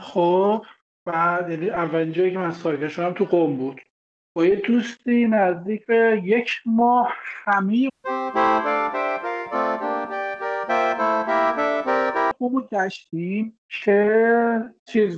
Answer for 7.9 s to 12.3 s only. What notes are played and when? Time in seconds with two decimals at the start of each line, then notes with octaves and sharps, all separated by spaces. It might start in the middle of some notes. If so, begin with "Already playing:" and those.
8.05 C4 G4 C5
8.35 A3 E4 G4 C5
8.64 D4 A4 D5 F5
8.92 D4 G4 C5 E5 G5
9.23 F4 A#4 F5
9.51 A3 C4 F4 A4 D5
9.81 A#3 D4 G4
10.10 G4 D5 G5
10.40 G4 A#4 D5
10.68 A#3 F4 C5 E5 G5
10.98 A3 E4 A4 C5
11.27 A#3 E4 G4 A#4 E5
11.57 D4 A4 E5
11.85 C4 G4 A#4 D5
12.15 E4 G4 A#4